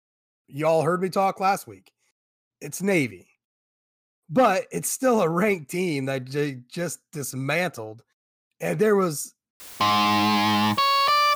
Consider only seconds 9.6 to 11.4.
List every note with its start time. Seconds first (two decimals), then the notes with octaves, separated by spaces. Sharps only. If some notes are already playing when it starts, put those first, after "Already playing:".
9.81 G#2
10.78 C#5
11.08 D5